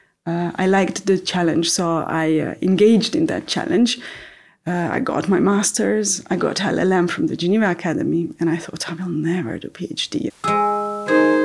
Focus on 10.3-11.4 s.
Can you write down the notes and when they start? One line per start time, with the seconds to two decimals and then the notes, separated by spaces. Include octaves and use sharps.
10.44 G#3 G#4 E6
11.08 D#4 G#4 A#4 C5 G#6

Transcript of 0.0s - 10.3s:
Uh, I liked the challenge, so I uh, engaged in that challenge. Uh, I got my master's. I got LLM from the Geneva Academy, and I thought I will never do PhD.